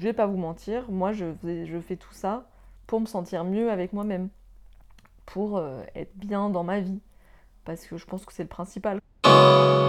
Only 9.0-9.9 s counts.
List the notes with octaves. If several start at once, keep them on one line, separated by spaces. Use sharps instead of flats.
F#2 C#3 E3 G#3 B3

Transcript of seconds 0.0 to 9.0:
vais pas vous mentir, moi je, fais tout ça pour me sentir mieux avec moi-même, pour euh, être bien dans ma vie. Parce que je pense que c'est le principal